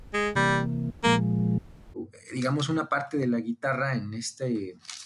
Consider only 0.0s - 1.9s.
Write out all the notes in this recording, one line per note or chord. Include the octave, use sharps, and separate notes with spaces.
G#3
C3 E3 G3 A#3
A#2 F3 G#3 A#3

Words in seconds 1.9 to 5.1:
digamos, una parte de la guitarra en este,